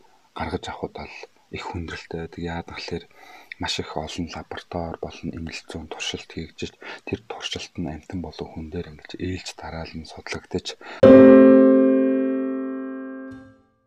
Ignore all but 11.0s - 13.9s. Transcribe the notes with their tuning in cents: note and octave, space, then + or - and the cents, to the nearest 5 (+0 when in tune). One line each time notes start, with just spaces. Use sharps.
A3 +0 C4 +20 G4 +0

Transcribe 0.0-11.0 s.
гаргаж авахд бол их хүндрэлтэй байдаг. Яагаад гэвэл маш их олон лаборатори болон эмнэлэг зүүн туршилт хийгдэж тэр туршилт нь амтан болон хүн дээр ингэж ээлж дараалан судлагдаж